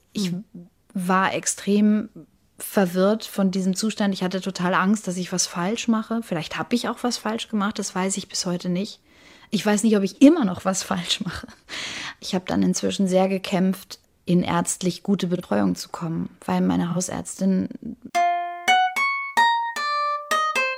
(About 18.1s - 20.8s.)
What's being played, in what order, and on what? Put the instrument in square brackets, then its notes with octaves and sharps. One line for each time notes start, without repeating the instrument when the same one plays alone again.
[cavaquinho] F4
F#5
C#6
A#5
D5
D#5
C5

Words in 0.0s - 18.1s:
ich war extrem verwirrt von diesem Zustand. Ich hatte total Angst, dass ich was falsch mache. Vielleicht habe ich auch was falsch gemacht, das weiß ich bis heute nicht. Ich weiß nicht, ob ich immer noch was falsch mache. Ich habe dann inzwischen sehr gekämpft, in ärztlich gute Betreuung zu kommen, weil meine Hausärztin,